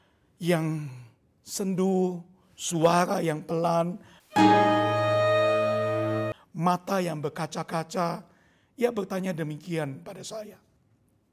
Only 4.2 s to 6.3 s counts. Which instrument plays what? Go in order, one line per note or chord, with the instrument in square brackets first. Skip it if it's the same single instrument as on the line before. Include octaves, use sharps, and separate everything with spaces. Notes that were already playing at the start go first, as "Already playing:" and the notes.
[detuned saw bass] A2 [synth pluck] G3 D#4 G#4 [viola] D#5 [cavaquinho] G#5